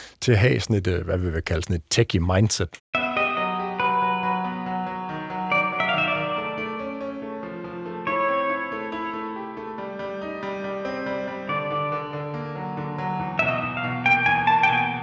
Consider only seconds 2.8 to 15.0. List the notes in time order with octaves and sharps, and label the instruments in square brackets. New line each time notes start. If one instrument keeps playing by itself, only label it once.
[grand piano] B3 [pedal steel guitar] E5
[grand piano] G4 [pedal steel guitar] D#5
[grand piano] F#3 [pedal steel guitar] D#5
[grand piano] G4
[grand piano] F#3 [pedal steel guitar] B4
[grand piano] F#3
F#3
B3
F#3
F#3
D#3
F#3
[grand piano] D#3 [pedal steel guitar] D5
[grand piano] F#3
[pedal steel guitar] E5
F5
[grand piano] D#3 [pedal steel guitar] E5
[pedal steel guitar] D5
[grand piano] D#3
A3
A3
C#4
C#4
A3
F3
F3
A3
[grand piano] E4 [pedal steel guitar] C#5
[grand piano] C4
E4
A3
E4
A3
G4
A3
G3
G3
D#4
G3
G3
C4
G3
G3
[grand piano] D3 [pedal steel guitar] D5
[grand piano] D3
D3
D3
A#3
F#3
D3
F#3
E2
[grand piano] B2 [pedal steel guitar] E5
[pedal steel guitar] D#5
[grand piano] E2
[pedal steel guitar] F5
[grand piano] B2
[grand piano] A#3 [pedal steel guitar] G5
[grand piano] E2 [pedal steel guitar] G#5
[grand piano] A#3 [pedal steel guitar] A5
[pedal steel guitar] G5
[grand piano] B2 [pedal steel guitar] G#5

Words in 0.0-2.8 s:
til at have sådan et, øh, hvad vi vil kalde sådan et techie mindset.